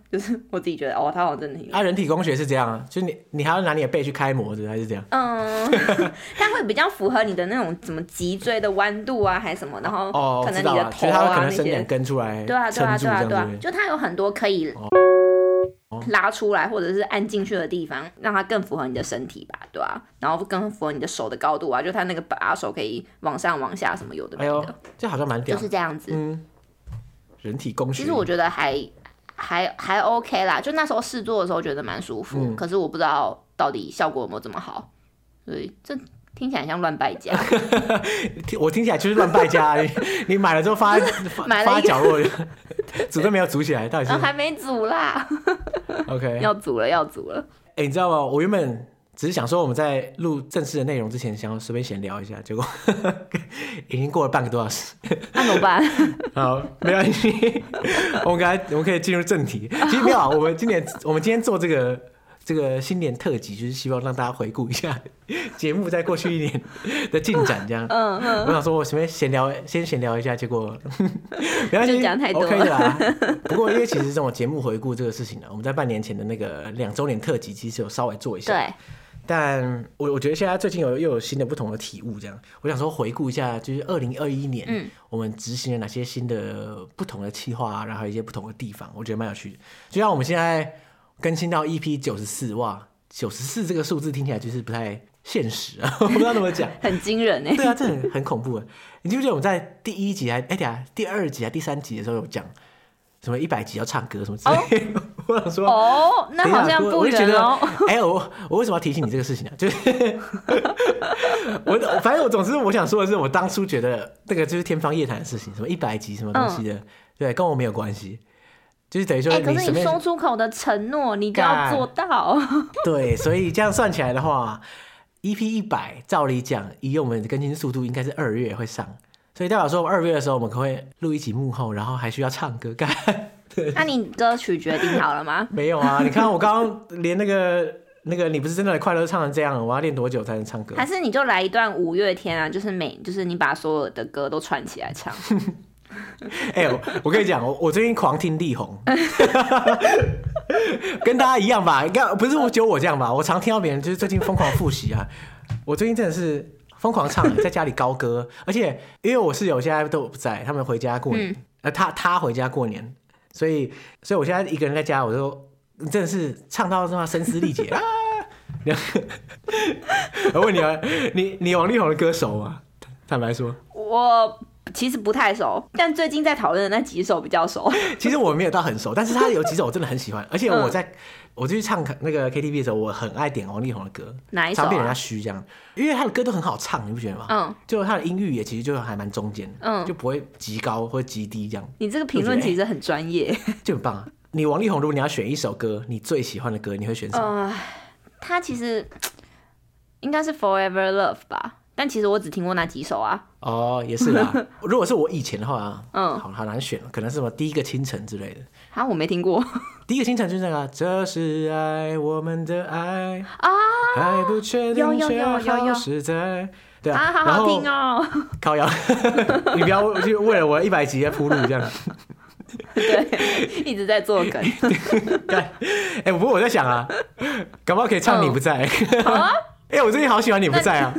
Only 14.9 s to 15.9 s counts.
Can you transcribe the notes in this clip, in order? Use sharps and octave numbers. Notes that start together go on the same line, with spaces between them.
F#4 C#5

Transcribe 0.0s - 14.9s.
就是我自己觉得，哦，他好像真的挺。啊，人体工学是这样啊，就你你还要拿你的背去开模子，还是这样？嗯，它会比较符合你的那种什么脊椎的弯度啊，还是什么？然后哦可能你的头啊，啊可能伸点根出来，对啊，对啊，对啊，对啊，就它有很多可以